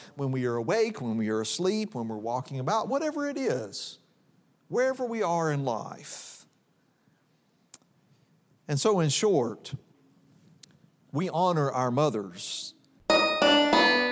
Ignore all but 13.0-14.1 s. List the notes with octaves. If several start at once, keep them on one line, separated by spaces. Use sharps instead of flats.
D#5
D4
B3